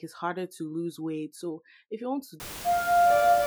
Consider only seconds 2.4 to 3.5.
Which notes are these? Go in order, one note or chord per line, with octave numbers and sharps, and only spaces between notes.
F5
D5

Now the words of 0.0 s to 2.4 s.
it's harder to lose weight so if you want to